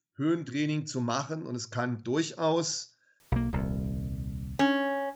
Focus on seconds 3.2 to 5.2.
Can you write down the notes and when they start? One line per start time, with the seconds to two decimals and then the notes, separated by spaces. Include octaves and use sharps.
3.32 B1 A#3
3.53 D#1 C2
4.59 C#4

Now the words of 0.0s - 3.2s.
Höhentraining zu machen und es kann durchaus,